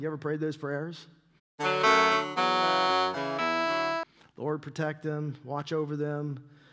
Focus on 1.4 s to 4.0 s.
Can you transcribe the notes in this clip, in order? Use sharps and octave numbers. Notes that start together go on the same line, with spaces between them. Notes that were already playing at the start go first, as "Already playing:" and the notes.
D3 F#3
F#2 A3
D3 F#3
E2 F#3
C#3 E3
F#2
C#3 E3
E2 E4
D3 F#3